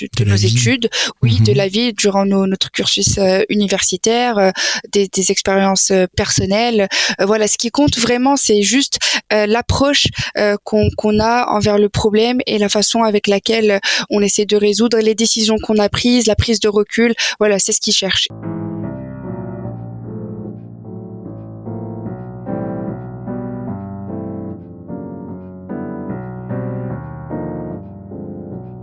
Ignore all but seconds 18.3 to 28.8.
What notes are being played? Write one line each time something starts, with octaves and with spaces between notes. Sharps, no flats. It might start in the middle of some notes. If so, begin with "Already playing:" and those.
Already playing: A1
G#2 E3
C2
A#2 F#3
A#1
G#2 F3 A3
A#1
A2 F#3
A1
A2 F3 A#3
B1
A2 E3 G3 C4
B1
B2 G3 B3
G2
E3 A3 C4 E4
F2
C#3 F#3 A#3 D4
F#2
D3 G3 B3 E4
B1
B2 G3 C4
D#2
D3 F3 A#3 D#4
G2
D3 F3 G#3 C4
B1